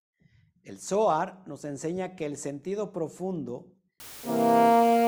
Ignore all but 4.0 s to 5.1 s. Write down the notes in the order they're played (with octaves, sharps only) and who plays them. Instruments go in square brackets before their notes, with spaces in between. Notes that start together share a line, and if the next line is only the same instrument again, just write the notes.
[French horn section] C3 E3 A#3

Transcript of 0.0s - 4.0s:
El Zohar nos enseña que el sentido profundo